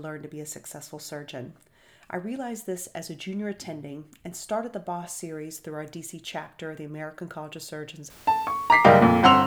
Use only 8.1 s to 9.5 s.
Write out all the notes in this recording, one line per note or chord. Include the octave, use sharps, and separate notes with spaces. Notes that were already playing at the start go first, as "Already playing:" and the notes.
A5
C#6
A#5 D6 B6 C7
F#1 G3 A#4 D#5 F5 G5
F2 A#2
G1 C4 F#5 C6 E6 F7